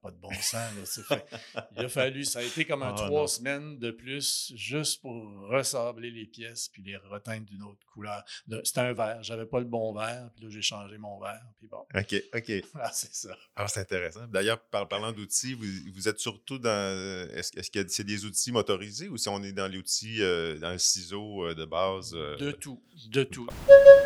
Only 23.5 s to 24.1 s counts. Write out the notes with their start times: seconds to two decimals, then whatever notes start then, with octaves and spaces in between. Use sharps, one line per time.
23.69 C#5
23.85 C#5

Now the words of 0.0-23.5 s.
pas de bon sens. il a fallu, ça a été comme un ah, trois semaines de plus juste pour ressabler les pièces, puis les reteindre d'une autre couleur. C'était un verre, j'avais pas le bon verre, puis là j'ai changé mon verre, puis bon. OK, OK. Ah, c'est ça. Ah, c'est intéressant. D'ailleurs, par, parlant d'outils, vous, vous, êtes surtout dans. Est-ce qu'il y a des outils motorisés ou si on est dans l'outil, euh, dans le ciseau euh, de base? Euh? De tout. De tout.